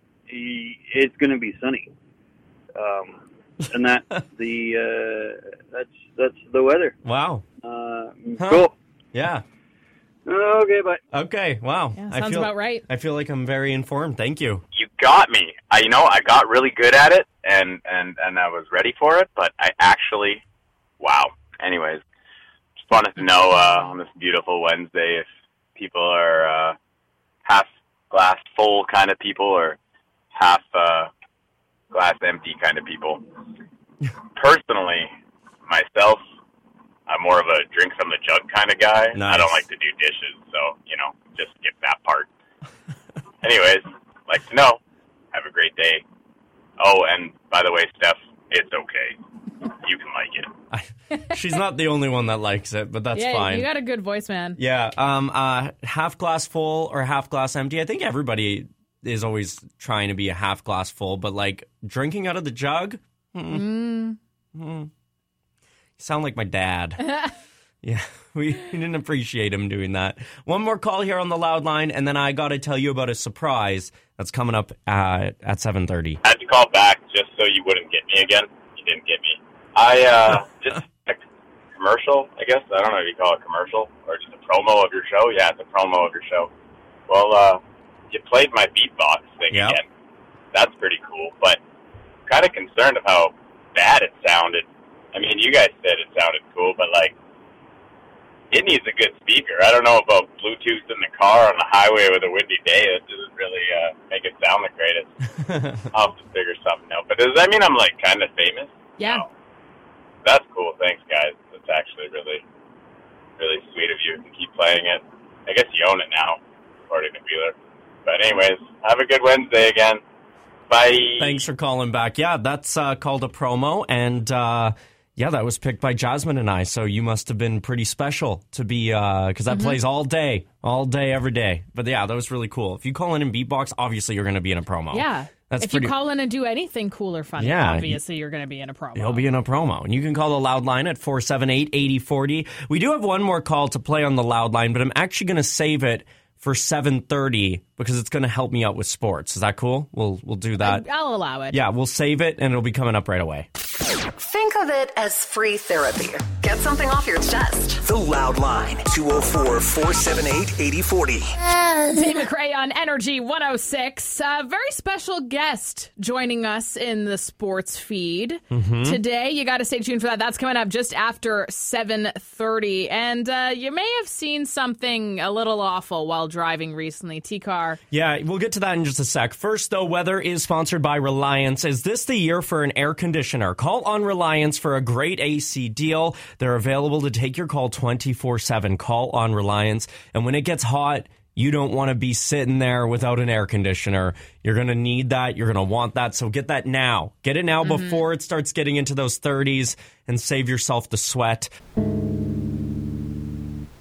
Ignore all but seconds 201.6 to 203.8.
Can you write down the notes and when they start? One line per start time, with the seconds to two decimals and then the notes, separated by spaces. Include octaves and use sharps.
201.77 D2 G#2 G#3 A3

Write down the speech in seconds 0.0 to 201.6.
it's going to be sunny. Um, and that the uh, that's that's the weather. Wow. Uh, Huh. Cool. Yeah. Okay, bye. Okay. Wow. Yeah, I sounds feel, about right. I feel like I'm very informed. Thank you. you got me. I you know I got really good at it and and and I was ready for it, but I actually wow. Anyways, just wanted to know uh, on this beautiful Wednesday if people are uh, half glass full kind of people or half uh, glass empty kind of people. Personally, myself, I'm more of a drinks from the jug kind of guy. Nice. I don't like to do dishes, so you know, just skip that part. Anyways, like to know. Have a great day. Oh, and by the way, Steph, it's okay. You can like it. She's not the only one that likes it, but that's yeah, fine. you got a good voice, man. Yeah. Um. Uh. Half glass full or half glass empty. I think everybody is always trying to be a half glass full, but like drinking out of the jug. Mm. Mm. You sound like my dad. yeah, we didn't appreciate him doing that. One more call here on the loud line, and then I got to tell you about a surprise that's coming up uh, at seven thirty. I had to call back just so you wouldn't get me again. You didn't get me. I uh just a commercial, I guess. I don't know if you call it commercial or just a promo of your show. Yeah, it's a promo of your show. Well, uh you played my beatbox thing Yep. again. That's pretty cool, but kind of concerned of how bad it sounded. I mean, you guys said it sounded cool, but like it needs a good speaker. I don't know about Bluetooth in the car on the highway with a windy day. It doesn't really uh, make it sound the greatest. I'll have to figure something out. But does that mean I'm like kind of famous? Yeah. That's cool. Thanks, guys. That's actually really, really sweet of you to keep playing it. I guess you own it now, according to Wheeler. But anyways, have a good Wednesday again. Bye. Thanks for calling back. Yeah, that's uh, called a promo, and uh, yeah, that was picked by Jasmin and I. So you must have been pretty special to be because that Mhm. plays all day, all day, every day. But yeah, that was really cool. If you call in in beatbox, obviously you're going to be in a promo. Yeah. that's if pretty. you call in and do anything cool or funny, Yeah. obviously you're going to be in a promo. You'll be in a promo. And you can call the loud line at 478 8040. We do have one more call to play on the loud line, but I'm actually going to save it for 730 because it's going to help me out with sports. Is that cool? We'll we'll do that. I'll allow it. yeah, we'll save it and it'll be coming up right away. Think of it as free therapy. Get something off your chest. The Loud Line, 204 478 8040. Dave McRae on Energy 106. A very special guest joining us in the sports feed Mhm. today. You got to stay tuned for that. That's coming up just after 7:30. And uh, you may have seen something a little awful while driving recently. T-Car. Yeah, we'll get to that in just a sec. First, though, weather is sponsored by Reliance. Is this the year for an air conditioner? Call on Reliance for a great AC deal. They're available to take your call 24 7. Call on Reliance. And when it gets hot, you don't want to be sitting there without an air conditioner. You're going to need that. You're going to want that. So get that now. Get it now Mhm. before it starts getting into those 30s and save yourself the sweat.